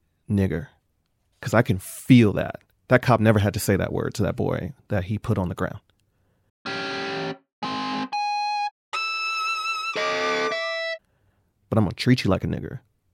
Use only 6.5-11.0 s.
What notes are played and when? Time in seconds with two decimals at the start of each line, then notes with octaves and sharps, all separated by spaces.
6.66 C#4 G4
7.63 G#3 C4
8.13 G#5
8.93 E6
9.96 A4 D#5 D6
10.52 E5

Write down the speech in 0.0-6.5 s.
nigger cuz I can feel that. That cop never had to say that word to that boy that he put on the ground.